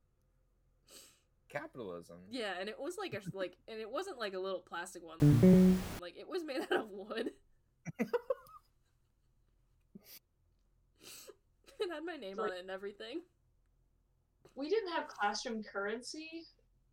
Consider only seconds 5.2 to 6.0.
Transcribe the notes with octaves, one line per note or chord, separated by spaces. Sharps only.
D3
A#2
F#3
F#3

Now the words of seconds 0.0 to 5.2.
Capitalism. Yeah, and it was like a like, and it wasn't like a little plastic one.